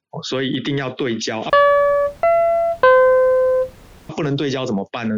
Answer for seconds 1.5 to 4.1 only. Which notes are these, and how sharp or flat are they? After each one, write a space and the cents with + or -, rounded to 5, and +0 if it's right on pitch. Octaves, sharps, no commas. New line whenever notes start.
D5 -45
E5 +40
C5 -30